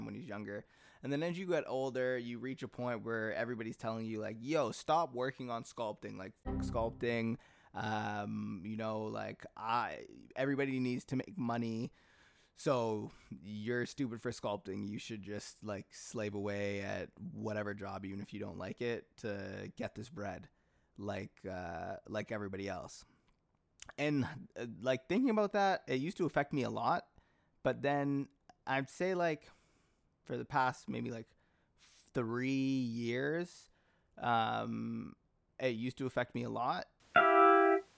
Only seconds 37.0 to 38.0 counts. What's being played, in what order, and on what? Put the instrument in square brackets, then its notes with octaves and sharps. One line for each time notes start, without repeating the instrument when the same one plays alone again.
[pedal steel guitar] E4 G4 E5 F5